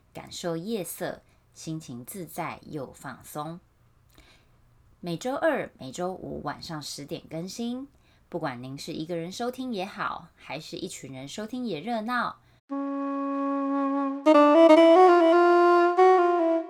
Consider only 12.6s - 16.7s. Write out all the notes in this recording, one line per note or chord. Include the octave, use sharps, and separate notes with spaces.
C#4
D#4
D4
E4
D#4
E4
F#4
F4
E4
F4
F#4
F4
E4